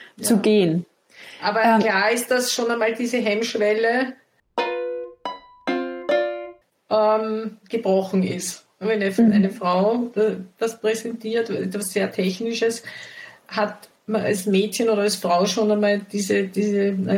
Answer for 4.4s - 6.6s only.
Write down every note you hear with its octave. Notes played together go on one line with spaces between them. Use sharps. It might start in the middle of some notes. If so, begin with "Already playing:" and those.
F4 B4 A#5
B5
C4 F4
F4 D5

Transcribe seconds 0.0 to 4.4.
ja. zu gehen? Aber ähm, klar ist, dass schon einmal diese Hemmschwelle